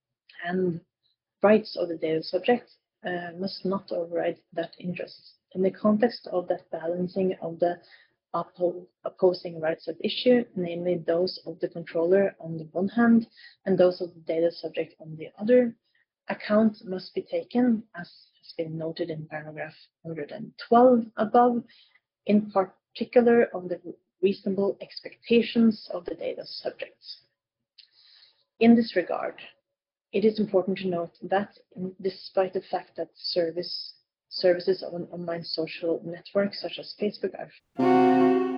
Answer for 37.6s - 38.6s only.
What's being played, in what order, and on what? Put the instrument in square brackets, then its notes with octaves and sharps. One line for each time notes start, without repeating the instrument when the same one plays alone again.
[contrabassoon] C3 [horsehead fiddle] F#4 F5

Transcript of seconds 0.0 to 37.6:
and rights of the data subject uh, must not override that interest. In the context of that balancing of the oppo opposing rights at issue, namely those of the controller on the one hand and those of the data subject on the other, account must be taken, as has been noted in paragraph 112 above, in particular of the reasonable expectations of the data subjects. In this regard, it is important to note that despite the fact that service, services of an online social network such as Facebook are